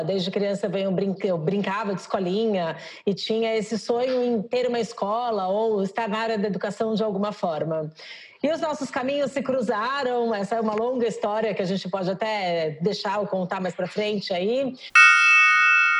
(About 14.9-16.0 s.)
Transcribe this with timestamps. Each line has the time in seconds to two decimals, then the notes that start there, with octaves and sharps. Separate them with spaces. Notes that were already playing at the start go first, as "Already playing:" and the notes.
14.95 D#6 F6 F#6 A#6 C#7 E7